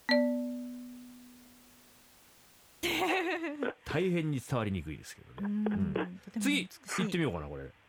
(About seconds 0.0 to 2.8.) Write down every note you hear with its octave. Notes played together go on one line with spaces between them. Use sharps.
B3 D5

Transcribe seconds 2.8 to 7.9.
で大変に伝わりにくいですけどうね、ん。うん。次行ってみようかなこれ、